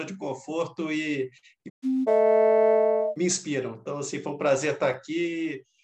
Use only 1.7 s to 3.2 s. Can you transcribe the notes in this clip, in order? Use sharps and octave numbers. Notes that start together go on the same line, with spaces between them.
C4
A3 D#5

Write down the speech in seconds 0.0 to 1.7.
de conforto e, e